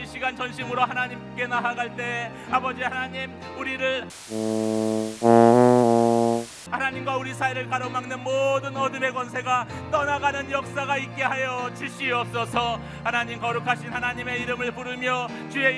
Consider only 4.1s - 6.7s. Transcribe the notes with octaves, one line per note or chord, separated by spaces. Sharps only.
A2
A#2
B2
A#2